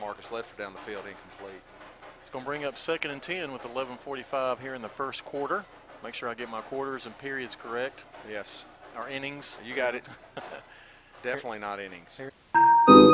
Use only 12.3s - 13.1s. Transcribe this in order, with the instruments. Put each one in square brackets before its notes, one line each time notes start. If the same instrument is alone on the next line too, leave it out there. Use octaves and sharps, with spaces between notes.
[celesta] A#5 G6
[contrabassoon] G#1 [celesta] F4 G4 B4 [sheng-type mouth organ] D#6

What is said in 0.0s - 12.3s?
Marcus Ledford down the field, incomplete. It's going to bring up second and 10 with 11.45 here in the first quarter. Make sure I get my quarters and periods correct. Yes. Our innings. You got it. Definitely not innings. Here